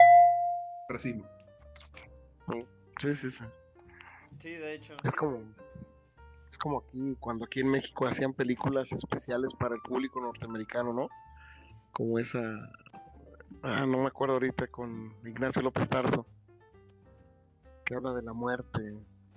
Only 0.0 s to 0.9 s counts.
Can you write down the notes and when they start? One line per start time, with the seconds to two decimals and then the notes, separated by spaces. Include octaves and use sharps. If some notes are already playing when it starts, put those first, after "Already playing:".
Already playing: F5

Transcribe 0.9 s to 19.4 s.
racismo. Sí, sí, sí. Sí, de hecho. Es como, es como aquí, cuando aquí en México hacían películas especiales para el público norteamericano, ¿no? Como esa, ah, no me acuerdo ahorita, con Ignacio López Tarso, que habla de la muerte,